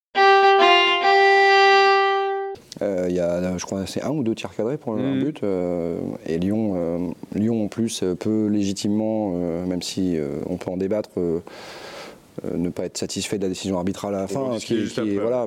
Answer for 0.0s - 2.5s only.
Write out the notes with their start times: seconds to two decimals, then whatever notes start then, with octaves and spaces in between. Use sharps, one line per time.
0.15 G4
0.59 F4
1.02 G4